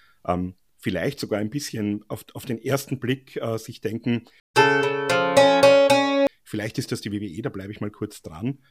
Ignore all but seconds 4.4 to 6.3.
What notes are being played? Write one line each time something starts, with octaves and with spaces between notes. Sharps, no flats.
C#3 A4
C#3
F3
C#4
C#4
C#4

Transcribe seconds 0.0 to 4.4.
Ähm, vielleicht sogar ein bisschen auf, auf den ersten Blick äh, sich denken,